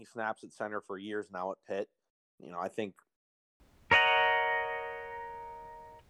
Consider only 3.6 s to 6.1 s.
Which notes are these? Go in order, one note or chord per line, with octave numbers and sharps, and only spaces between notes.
A#4 C#5 D#5 F#5 A#5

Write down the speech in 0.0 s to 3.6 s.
snaps at center for years now at Pitt you know, I think